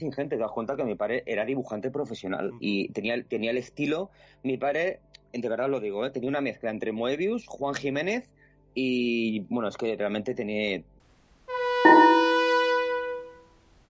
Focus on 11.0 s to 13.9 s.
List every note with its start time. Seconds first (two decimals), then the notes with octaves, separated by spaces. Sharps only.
11.50 B4
11.85 E4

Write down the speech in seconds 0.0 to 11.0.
ingentes. Te das cuenta que mi padre era dibujante profesional y tenía, tenía el estilo. Mi padre, de verdad lo digo, ¿eh? tenía una mezcla entre Moebius, Juan Jiménez y bueno, es que realmente tenía,